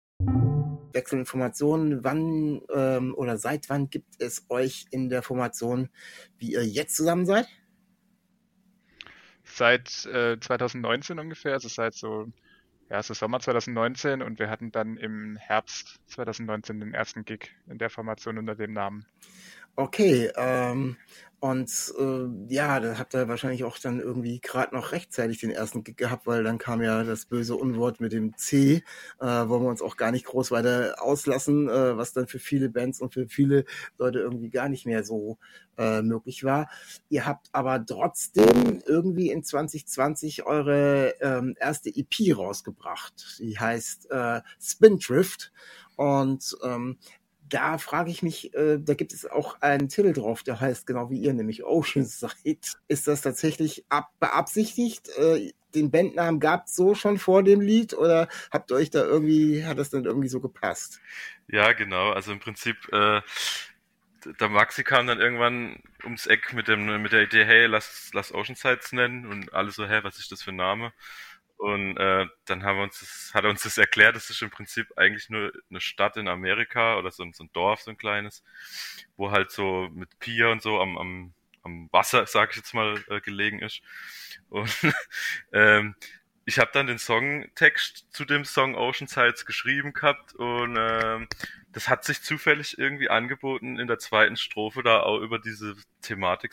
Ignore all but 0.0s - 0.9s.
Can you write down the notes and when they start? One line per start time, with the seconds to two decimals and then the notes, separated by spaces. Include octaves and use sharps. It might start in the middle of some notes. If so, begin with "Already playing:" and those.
0.20 F#2
0.27 C4
0.35 A#2
0.42 D3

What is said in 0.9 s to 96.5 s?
wechselnden Formationen. Wann ähm, oder seit wann gibt es euch in der Formation, wie ihr jetzt zusammen seid? Seit äh, 2019 ungefähr, also seit so, ja, so Sommer 2019 und wir hatten dann im Herbst 2019 den ersten Gig in der Formation unter dem Namen. Okay, ähm, und äh, ja, da habt ihr wahrscheinlich auch dann irgendwie gerade noch rechtzeitig den ersten Gig gehabt, weil dann kam ja das böse Unwort mit dem C, äh, wollen wir uns auch gar nicht groß weiter auslassen, äh, was dann für viele Bands und für viele Leute irgendwie gar nicht mehr so äh, möglich war. Ihr habt aber trotzdem irgendwie in 2020 eure ähm, erste EP rausgebracht. Die heißt äh, Spindrift. Und ähm, da frage ich mich, äh, da gibt es auch einen Titel drauf, der heißt genau wie ihr, nämlich Oceanside. Ist das tatsächlich ab beabsichtigt? Äh, den Bandnamen gab es so schon vor dem Lied oder habt ihr euch da irgendwie, hat das dann irgendwie so gepasst? Ja, genau. Also im Prinzip, äh, der Maxi kam dann irgendwann ums Eck mit dem mit der Idee, hey, lass, lass Oceansides nennen und alle so, hä, was ist das für ein Name? Und äh, dann haben wir uns das, hat er uns das erklärt, das ist im Prinzip eigentlich nur eine Stadt in Amerika oder so, so ein Dorf, so ein kleines, wo halt so mit Pier und so am, am, am Wasser, sag ich jetzt mal, äh, gelegen ist. Und ähm, ich habe dann den Songtext zu dem Song Ocean Sides geschrieben gehabt und ähm, das hat sich zufällig irgendwie angeboten, in der zweiten Strophe da auch über diese Thematik